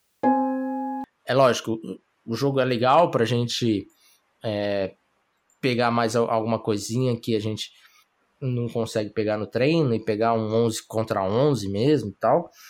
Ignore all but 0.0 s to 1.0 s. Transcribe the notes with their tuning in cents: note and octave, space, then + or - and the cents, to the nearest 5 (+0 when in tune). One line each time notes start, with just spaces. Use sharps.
C4 +0 C5 +0 G#5 +0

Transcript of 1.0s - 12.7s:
É lógico, o jogo é legal para a gente é, pegar mais alguma coisinha que a gente não consegue pegar no treino e pegar um 11 contra 11 mesmo e tal.